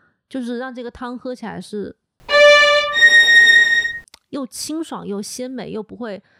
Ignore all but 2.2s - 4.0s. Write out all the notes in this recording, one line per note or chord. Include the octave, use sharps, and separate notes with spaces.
D5
A#6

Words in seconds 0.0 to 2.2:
就是让这个汤喝起来是